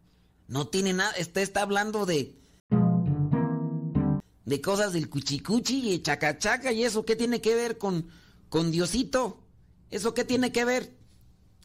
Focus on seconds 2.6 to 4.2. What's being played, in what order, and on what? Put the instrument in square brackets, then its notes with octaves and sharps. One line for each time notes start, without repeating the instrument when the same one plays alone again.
[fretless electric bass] B2 F3 G#3
F#1 D3
D#3 E3 A#3 C4
D#2 D3 G3 C4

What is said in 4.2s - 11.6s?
de cosas del cuchicuchi y chacachaca y eso qué tiene que ver con, con Diosito. ¿Eso qué tiene que ver?